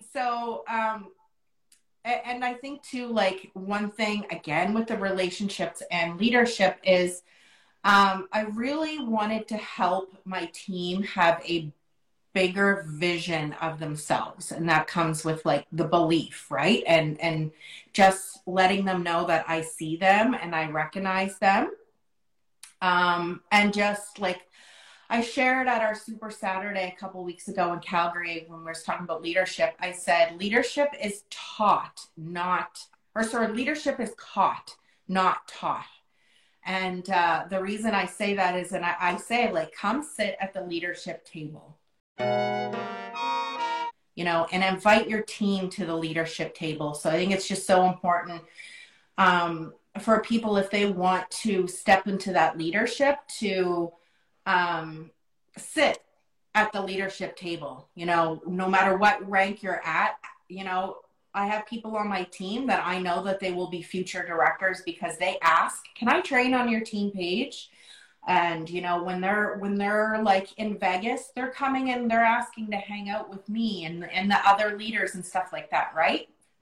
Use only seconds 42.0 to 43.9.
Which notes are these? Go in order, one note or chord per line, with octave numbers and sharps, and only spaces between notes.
B2 G#3 B4 F#5
G3 A#3
C4 A#4 C#6 D#6
E4 A#4 A#5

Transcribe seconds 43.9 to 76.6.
you know, and invite your team to the leadership table. So I think it's just so important um, for people if they want to step into that leadership to um, sit at the leadership table. You know, no matter what rank you're at, you know, I have people on my team that I know that they will be future directors because they ask, "Can I train on your team page?" And you know, when they're when they're like in Vegas, they're coming and they're asking to hang out with me and and the other leaders and stuff like that, right?